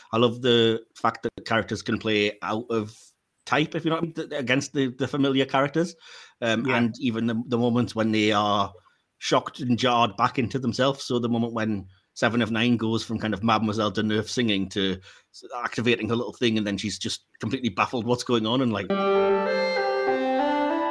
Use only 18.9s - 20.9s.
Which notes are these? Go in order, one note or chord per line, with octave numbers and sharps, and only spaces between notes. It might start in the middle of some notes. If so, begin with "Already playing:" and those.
Already playing: G3
G4
A4
C5
G4
C4
D4
E4